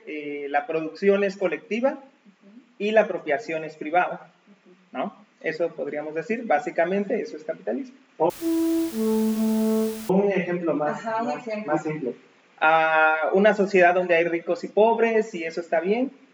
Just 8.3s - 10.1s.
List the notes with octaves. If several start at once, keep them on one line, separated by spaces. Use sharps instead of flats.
E4
A3
A3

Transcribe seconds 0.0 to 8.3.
eh, la producción es colectiva y la apropiación es privada, ¿no? Eso podríamos decir, básicamente eso es capitalismo. O